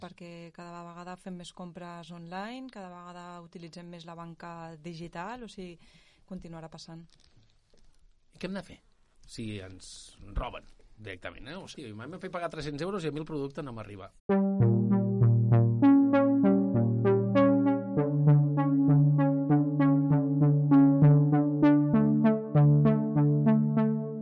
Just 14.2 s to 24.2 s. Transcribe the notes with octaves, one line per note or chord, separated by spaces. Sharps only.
G3
A#2
G3
A#2
A#2
C#4
C#4
G3
A#2
G3
C#4
C#4
D3
D3
C#4
D3
C#4
D3
C#4
D3
D3
C#4
D3
D3
D4
A3
A3
D3
A3
D3
A3
A3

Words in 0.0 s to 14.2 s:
perquè cada vegada fem més compres online, cada vegada utilitzem més la banca digital, o sigui, continuarà passant. I què hem de fer? Si ens roben directament, eh? O sigui, m'hem fet pagar 300 euros i a mi el producte no m'arriba.